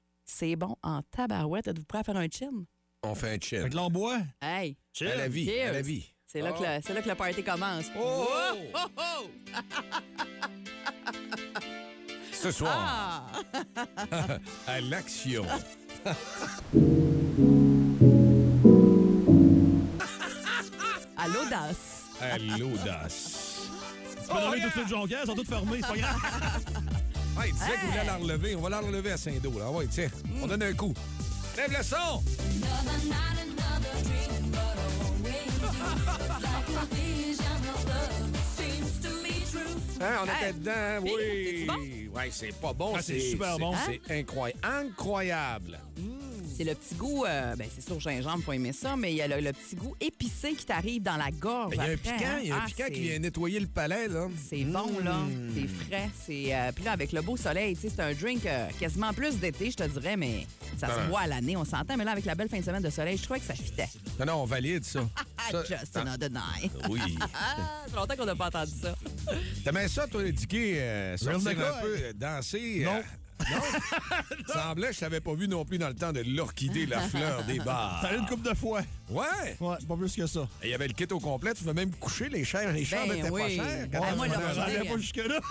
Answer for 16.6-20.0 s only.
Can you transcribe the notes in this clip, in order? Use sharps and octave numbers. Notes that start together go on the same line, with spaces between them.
F#1 E2 D#3 A#3
C#2 C#3 G#3 B3
E1 E2 B2 G#3 C#4
G#2 F#3 B3 F#4 A#4
G#1 F#2 E3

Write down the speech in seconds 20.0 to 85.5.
À l'audace. à l'audace. Tu peux nommer tout de suite Jonquière, ils sont tous fermés, c'est pas grave. Ah, il disait qu'il voulait la relever. On va la relever à Saint-Do. Là. Ouais, tiens, on donne un coup. Lève le son! Hein, on était Hey. dedans, oui. Ouais, c'est pas bon. Ah, c'est super bon. C'est incroyable. Incroyable. C'est le petit goût, euh, ben c'est sûr, gingembre, faut aimer ça, mais il y a le, le petit goût épicé qui t'arrive dans la gorge. Il y a un après, piquant, hein. il y a un Ah, piquant qui vient nettoyer le palais, là. C'est bon, là. C'est frais. C'est, euh, Puis là, avec le beau soleil, tu sais, c'est un drink euh, quasiment plus d'été, je te dirais, mais ça se boit à l'année, on s'entend. Mais là, avec la belle fin de semaine de soleil, je trouvais que ça fitait. Non, non, on valide ça. Ça- Just Ah, another night. Oui. Ah, ça fait longtemps qu'on n'a pas entendu ça. T'aimais ça, toi, Dicky, euh, sortir Real un peu, euh, danser? Non. euh, non? Semblait, je t'avais pas vu non plus dans le temps de l'orchidée, la fleur des bars. T'as eu une coupe de fois. Ouais. Ouais, pas plus que ça. Il y avait le kit au complet. Tu veux même coucher les chairs. Les chambres Ben étaient oui. pas chères. Ben, moi, on l'orchidée, J'allais pas jusque-là.